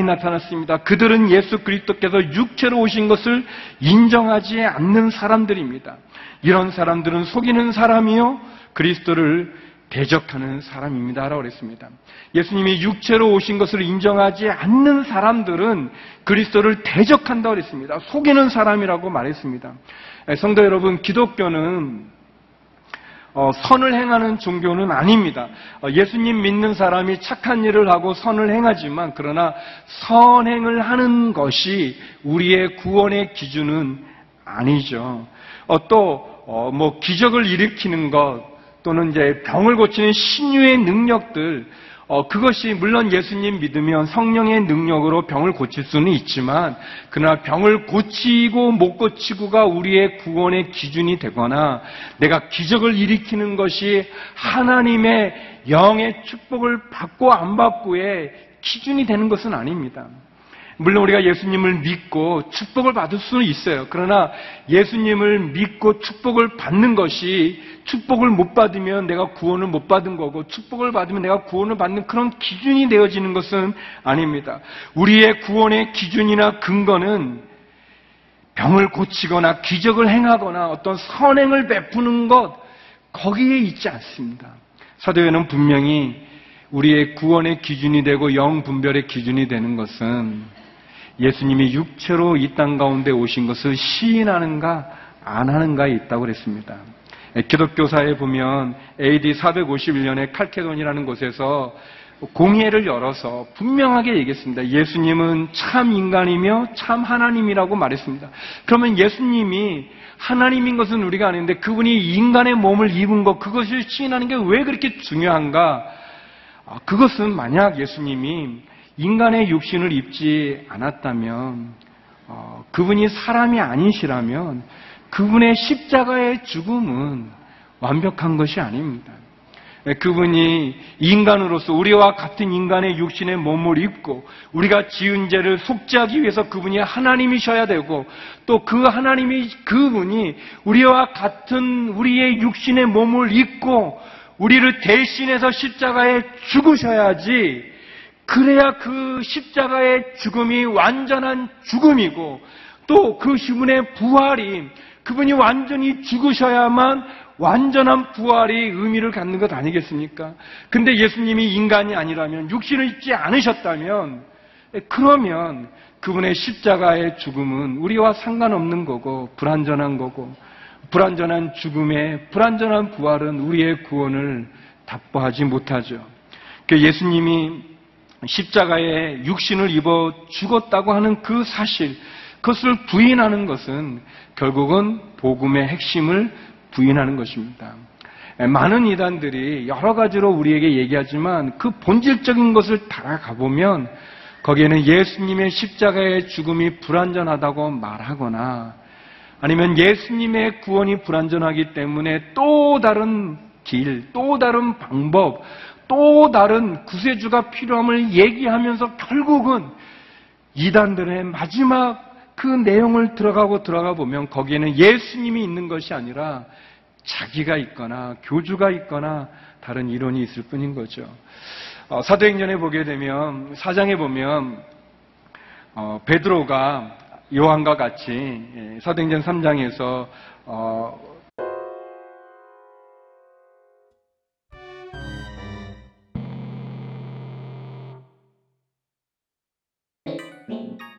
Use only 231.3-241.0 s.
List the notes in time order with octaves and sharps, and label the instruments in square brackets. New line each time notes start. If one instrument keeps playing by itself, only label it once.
[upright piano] F4 F#4 G#4 B4 C5 D#5
[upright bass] C#3 [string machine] F#4 [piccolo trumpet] D5
[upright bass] B1 [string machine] G#2 B5 A#6 [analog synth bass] C#3 [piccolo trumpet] G6
[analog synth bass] G2 [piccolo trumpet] D5
[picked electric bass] C3 F3 G#3 A#3
[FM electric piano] D3 E3 C4 C#4 D#4
C5 D5 D#5 B5 D6
F#5
A#2 F#3 G#3 A3 C4
G#5 A#5 C#6 D#6 A#6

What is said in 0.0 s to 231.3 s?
나타났습니다. 그들은 예수 그리스도께서 육체로 오신 것을 인정하지 않는 사람들입니다. 이런 사람들은 속이는 사람이요 그리스도를 대적하는 사람입니다라고 그랬습니다. 예수님이 육체로 오신 것을 인정하지 않는 사람들은 그리스도를 대적한다고 그랬습니다. 속이는 사람이라고 말했습니다. 성도 여러분, 기독교는 어, 선을 행하는 종교는 아닙니다. 어, 예수님 믿는 사람이 착한 일을 하고 선을 행하지만 그러나 선행을 하는 것이 우리의 구원의 기준은 아니죠. 어, 또뭐 기적을 일으키는 것 또는 이제 병을 고치는 신유의 능력들, 어, 그것이 물론 예수님 믿으면 성령의 능력으로 병을 고칠 수는 있지만, 그러나 병을 고치고 못 고치고가 우리의 구원의 기준이 되거나, 내가 기적을 일으키는 것이 하나님의 영의 축복을 받고 안 받고의 기준이 되는 것은 아닙니다. 물론 우리가 예수님을 믿고 축복을 받을 수는 있어요. 그러나 예수님을 믿고 축복을 받는 것이 축복을 못 받으면 내가 구원을 못 받은 거고 축복을 받으면 내가 구원을 받는 그런 기준이 되어지는 것은 아닙니다. 우리의 구원의 기준이나 근거는 병을 고치거나 기적을 행하거나 어떤 선행을 베푸는 것 거기에 있지 않습니다. 사도회는 분명히 우리의 구원의 기준이 되고 영 분별의 기준이 되는 것은 예수님이 육체로 이땅 가운데 오신 것을 시인하는가 안 하는가에 있다고 그랬습니다. 기독교사에 보면 AD 451년에 칼케돈이라는 곳에서 공예를 열어서 분명하게 얘기했습니다. 예수님은 참 인간이며 참 하나님이라고 말했습니다. 그러면 예수님이 하나님인 것은 우리가 아는데 그분이 인간의 몸을 입은 것, 그것을 시인하는 게왜 그렇게 중요한가? 아, 그것은 만약 예수님이 인간의 육신을 입지 않았다면, 어, 그분이 사람이 아니시라면 그분의 십자가의 죽음은 완벽한 것이 아닙니다. 예, 그분이 인간으로서 우리와 같은 인간의 육신의 몸을 입고 우리가 지은 죄를 속죄하기 위해서 그분이 하나님이셔야 되고 또그 하나님이 그분이 우리와 같은 우리의 육신의 몸을 입고 우리를 대신해서 십자가에 죽으셔야지 그래야 그 십자가의 죽음이 완전한 죽음이고 또그 죽음의 부활이 그분이 완전히 죽으셔야만 완전한 부활이 의미를 갖는 것 아니겠습니까? 근데 예수님이 인간이 아니라면, 육신을 입지 않으셨다면, 그러면 그분의 십자가의 죽음은 우리와 상관없는 거고, 불완전한 거고, 불완전한 죽음에 불완전한 부활은 우리의 구원을 답보하지 못하죠. 그 예수님이 십자가에 육신을 입어 죽었다고 하는 그 사실, 그것을 부인하는 것은 결국은 복음의 핵심을 부인하는 것입니다. 많은 이단들이 여러 가지로 우리에게 얘기하지만 그 본질적인 것을 따라가 보면 거기에는 예수님의 십자가의 죽음이 불완전하다고 말하거나 아니면 예수님의 구원이 불완전하기 때문에 또 다른 길, 또 다른 방법, 또 다른 구세주가 필요함을 얘기하면서 결국은 이단들의 마지막 그 내용을 들어가고 들어가 보면 거기에는 예수님이 있는 것이 아니라 자기가 있거나 교주가 있거나 다른 이론이 있을 뿐인 거죠. 어, 사도행전에 보게 되면 사장에 보면 어, 베드로가 요한과 같이 예, 사도행전 3장에서 어,